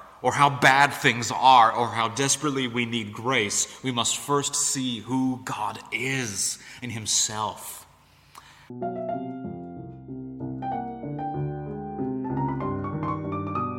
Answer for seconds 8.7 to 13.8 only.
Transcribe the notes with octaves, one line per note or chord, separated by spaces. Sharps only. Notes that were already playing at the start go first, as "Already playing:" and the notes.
Already playing: B2
F#3 F5
E5
C3 F5
F2
C2
C3
C2
G5
A#3 F#5
D3
G5
D2
G#3
C3
A5
C#2
A#5
B5
G2 C6
C#6
D#3
C6
C#6
G2
D6
D6
B2 D#6